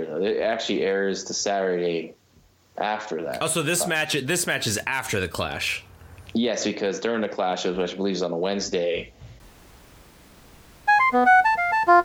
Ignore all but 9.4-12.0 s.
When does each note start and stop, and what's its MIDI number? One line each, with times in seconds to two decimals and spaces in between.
10.88 10.98 80
10.99 11.09 84
11.13 11.24 59
11.26 11.40 78
11.45 11.54 81
11.58 11.71 77
11.72 11.83 81
11.88 11.99 65